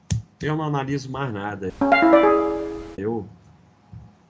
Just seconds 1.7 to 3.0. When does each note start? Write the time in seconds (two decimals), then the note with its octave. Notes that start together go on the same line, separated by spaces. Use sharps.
1.81 C#4
1.92 F5
2.02 E4
2.13 D5
2.23 G#4